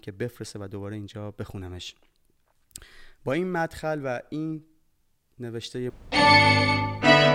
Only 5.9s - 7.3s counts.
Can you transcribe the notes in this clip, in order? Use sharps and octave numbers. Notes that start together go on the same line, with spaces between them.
G#1 D4 C#7
D3 B3 D#4 E5 B5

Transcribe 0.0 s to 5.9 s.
که بفرسته و دوباره اینجا بخونمش. با این مدخل و این نوشته